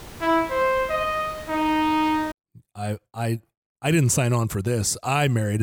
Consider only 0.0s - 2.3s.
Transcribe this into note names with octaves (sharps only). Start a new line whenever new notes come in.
E4
C5
D#5
D#4